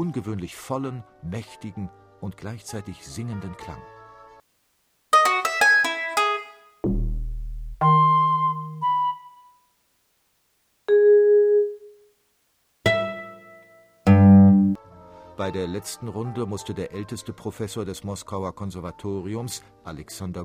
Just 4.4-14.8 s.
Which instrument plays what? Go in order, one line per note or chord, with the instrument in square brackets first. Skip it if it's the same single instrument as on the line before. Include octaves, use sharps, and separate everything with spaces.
[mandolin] D#5
F#4
E5
G#5
E4
G#4
[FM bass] D#1
[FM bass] D#3 [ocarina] C6
[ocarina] B5
[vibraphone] G#4
[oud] E5
G2